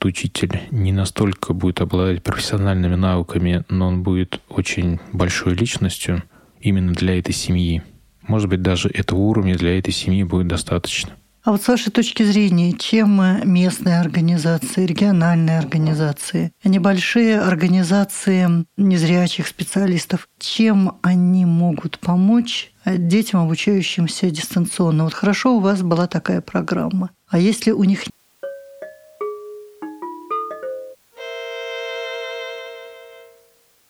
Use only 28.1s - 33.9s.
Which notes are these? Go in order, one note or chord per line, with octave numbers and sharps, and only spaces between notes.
C#5
D#5
G#4
D#4
F4
A4
D#5
C5
A#4 C5 E5